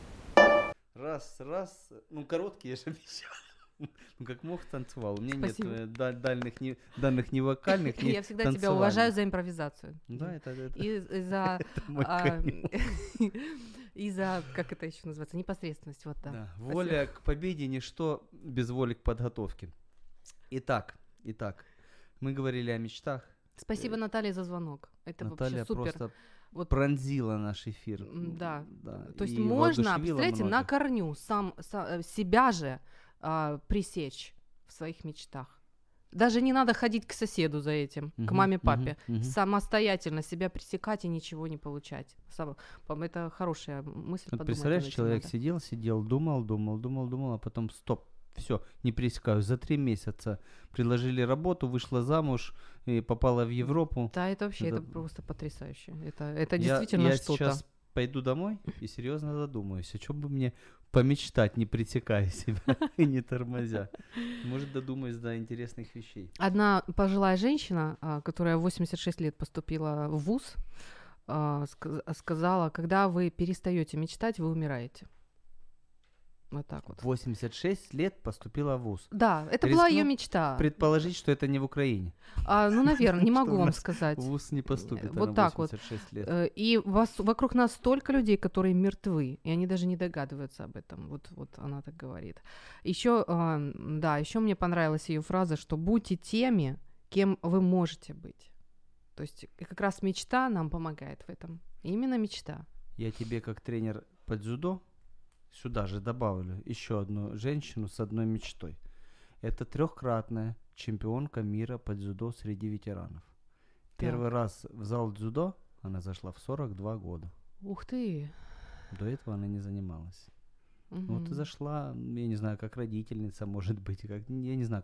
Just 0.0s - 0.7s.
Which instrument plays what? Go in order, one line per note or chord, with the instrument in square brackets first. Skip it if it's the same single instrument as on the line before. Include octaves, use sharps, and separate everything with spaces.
[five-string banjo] D5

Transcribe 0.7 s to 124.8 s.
Раз, раз. Ну, короткий, я же обещал. Ну, как мог, танцевал. У меня Спасибо. нет э, да- дальних, не, данных не вокальных, ни Я всегда тебя уважаю за импровизацию. Да, это, это, И, и за, это а, и за, как это еще называется, непосредственность, вот да. Да, Спасибо. Воля к победе, ничто без воли к подготовке. Итак, итак, мы говорили о мечтах. Спасибо, Наталья, за звонок. Это Наталья вообще супер. просто Вот пронзила наш эфир. Да. да То есть и можно, представляете, на многих. корню сам, са- э, себя же а, пресечь в своих мечтах. Даже не надо ходить к соседу за этим, к Мгм, маме, папе. мгм, мгм. Самостоятельно себя пресекать и ничего не получать. Сам- это хорошая мысль. Вот подумать представляешь, человек надо. сидел, сидел, думал, думал, думал, думал, а потом стоп, все, не пресекаю. За три месяца предложили работу, вышла замуж и попала в Европу. Да, это вообще, это, Это- просто потрясающе. Это, это Я- действительно я, что-то. сейчас пойду домой и серьезно задумаюсь, о чем бы мне помечтать, не притекая себя и не тормозя. Может, додумаюсь до интересных вещей. Одна пожилая женщина, а, которая в 86 лет поступила в ВУЗ, а, ска- сказала, когда вы перестаете мечтать, вы умираете. Вот так вот. 86 лет поступила в ВУЗ. Да, это была ее Рискну мечта. Предположить, что это не в Украине. А, ну, наверное, не могу вам сказать. ВУЗ не поступит Вот она так вот. 86 лет. Э, И вас, вокруг нас столько людей, которые мертвы, и они даже не догадываются об этом. Вот, вот она так говорит. Еще, а, да, еще мне понравилась ее фраза, что будьте теми, кем вы можете быть. То есть как раз мечта нам помогает в этом. Именно мечта. Я тебе как тренер по дзюдо сюда же добавлю еще одну женщину с одной мечтой. Это трехкратная чемпионка мира по дзюдо среди ветеранов. Первый раз в зал дзюдо она зашла в 42 года. Ух ты. До этого она не занималась. Ну, Вот и зашла, я не знаю, как родительница, может быть, как, я не знаю,